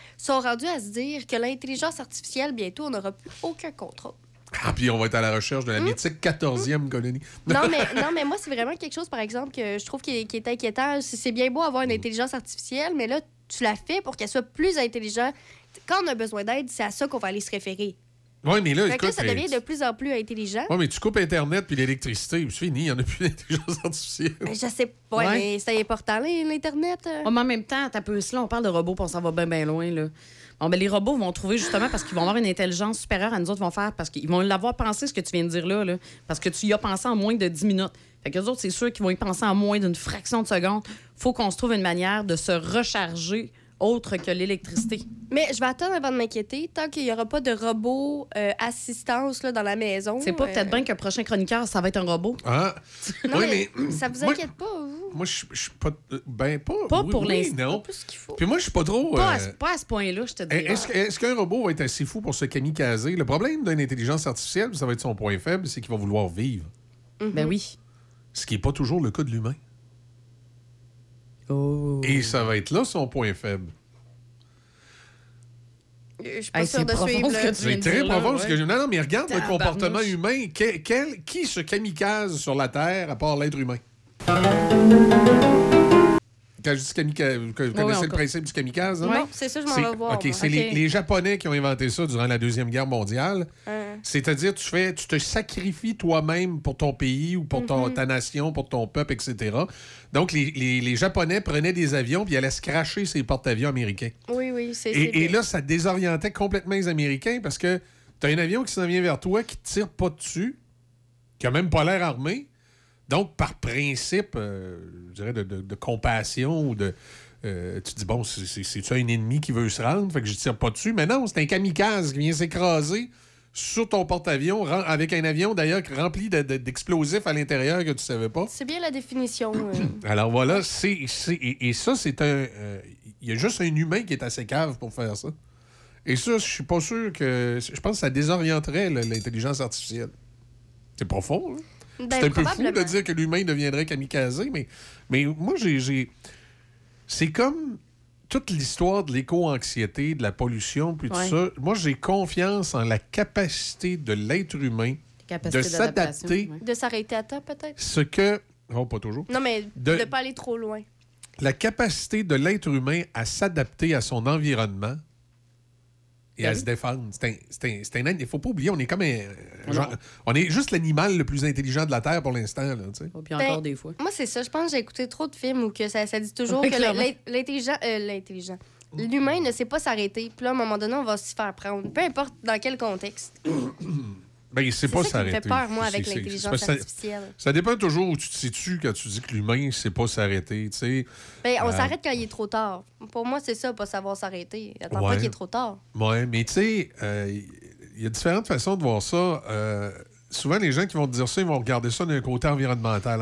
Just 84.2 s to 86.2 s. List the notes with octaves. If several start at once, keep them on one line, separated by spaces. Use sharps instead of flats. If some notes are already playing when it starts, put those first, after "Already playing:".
F3
F#3
G3
E3 G#3
C3 A3
C3 A#3
G#3 A#3
E3 B3
C#4
C3
C3 E4
G#3 F4